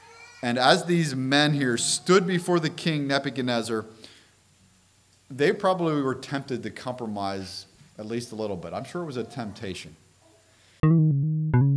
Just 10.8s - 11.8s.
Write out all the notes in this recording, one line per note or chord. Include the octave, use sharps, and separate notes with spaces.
D#3
E3
D#3
C#3
D#3
B2
C#3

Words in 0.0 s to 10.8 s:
And as these men here stood before the king Nebuchadnezzar, they probably were tempted to compromise at least a little bit. I'm sure it was a temptation.